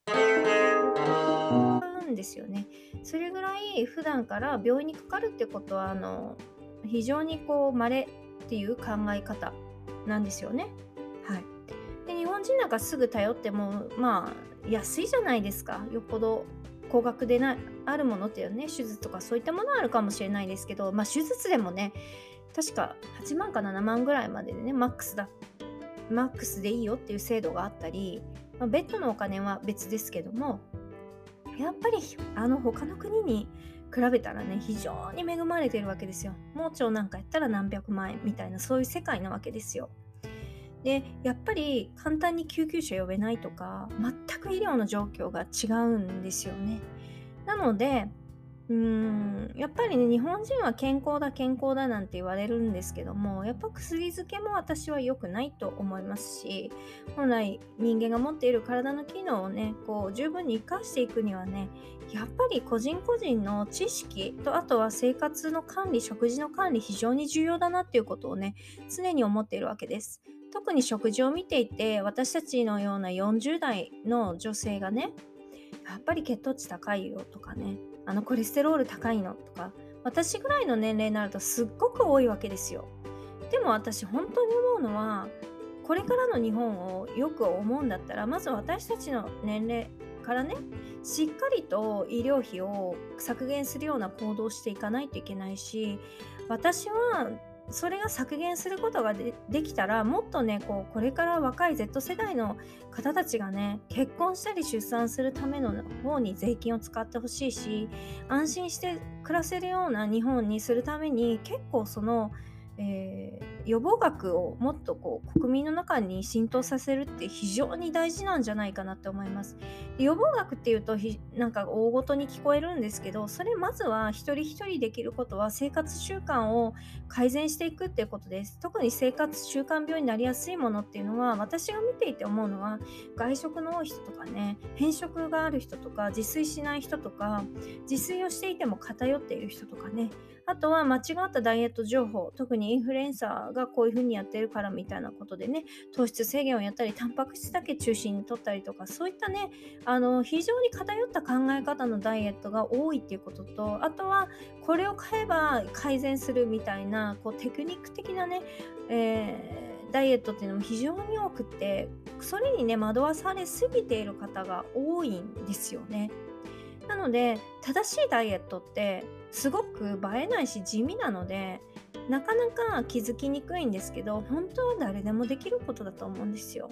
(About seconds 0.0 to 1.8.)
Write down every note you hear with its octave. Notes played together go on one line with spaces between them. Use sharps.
G#3
A3 C4
D#4
G#3
C4
C4
D3
D#3 C4
D#4
B2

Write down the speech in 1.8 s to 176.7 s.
うんですよね。それぐらい普段から病院にかかるってことはあの非常にこう稀っていう考え方なんですよね。はい、で日本人なんかすぐ頼ってもまあ安いじゃないですかよっぽど高額でなあるものっていうね手術とかそういったものあるかもしれないですけどまあ手術でもね 確か8万か7万ぐらいまででねマックスだ マックスでいいよっていう制度があったり、まあ、ベッドのお金は別ですけどもやっぱりあの他の国に比べたらね非常に恵まれてるわけですよ盲腸なんかやったら何百万円みたいなそういう世界なわけですよでやっぱり簡単に救急車呼べないとか全く医療の状況が違うんですよね。なのでうーんやっぱりね日本人は健康だ健康だなんて言われるんですけどもやっぱ薬漬けも私は良くないと思いますし本来人間が持っている体の機能をねこう十分に生かしていくにはねやっぱり個人個人の知識とあとは生活の管理食事の管理非常に重要だなっていうことをね常に思っているわけです。特に食事を見ていて私たちのような40代の女性がね やっぱり血糖値高いよとかねあのコレステロール高いの？とか私ぐらいの年齢になるとすっごく多いわけですよ。でも私本当に思うのはこれからの日本をよく思うんだったらまず私たちの年齢からねしっかりと医療費を削減するような行動をしていかないといけないし私は それが削減することができたらもっとねこうこれから若い Z 世代の 方たちがね結婚したり出産するための方に税金を使ってほしいし安心して暮らせるような日本にするために結構そのえー、予防学をもっとこう国民の中に浸透させるって非常に大事なんじゃないかなって思います。予防学っていうとひなんか大ごとに聞こえるんですけどそれまずは一人一人できることは生活習慣を改善していくっていうことです。特に生活習慣病になりやすいものっていうのは私が見ていて思うのは外食の多い人とかね偏食がある人とか自炊しない人とか自炊をしていても偏っている人とかねあとは間違ったダイエット情報特にインフルエンサーがこういう風にやってるからみたいなことでね、糖質制限をやったり、タンパク質だけ中心に取ったりとか、そういったね、あの、非常に偏った考え方のダイエットが多いっていうことと、あとは、これを買えば改善するみたいな、こう、テクニック的なね、えーダイエットっていうのも非常に多くてそれにね惑わされすぎている方が多いんですよね。なので正しいダイエットってすごく映えないし地味なのでなかなか気づきにくいんですけど本当は誰でもできることだと思うんですよ。